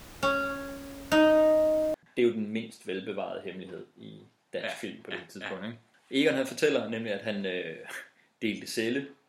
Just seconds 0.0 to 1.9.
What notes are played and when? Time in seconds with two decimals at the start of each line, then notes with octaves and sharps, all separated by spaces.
0.23 C#4
1.12 D#4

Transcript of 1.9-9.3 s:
Det er jo den mindst velbevarede hemmelighed i dansk ja, film på det ja, tidspunkt. Ja. Ikke? Egon han fortæller nemlig, at han øh, delte celle